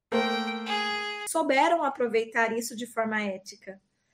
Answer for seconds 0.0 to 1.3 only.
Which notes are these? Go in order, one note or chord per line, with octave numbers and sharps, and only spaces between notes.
A3 A#3 C5 G5
G#4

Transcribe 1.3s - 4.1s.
souberam aproveitar isso de forma ética,